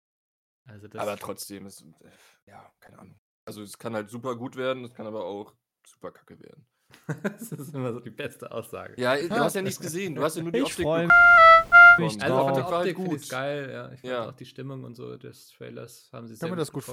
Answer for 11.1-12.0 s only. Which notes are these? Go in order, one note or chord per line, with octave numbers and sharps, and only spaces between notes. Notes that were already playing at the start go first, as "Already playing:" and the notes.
Already playing: F5
E5
F5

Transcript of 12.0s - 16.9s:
Mich also drauf. die Optik war gut. geil, ja. Ich fand ja. auch die Stimmung und so des Trailers haben sie Ich kann mir das gut getroffen.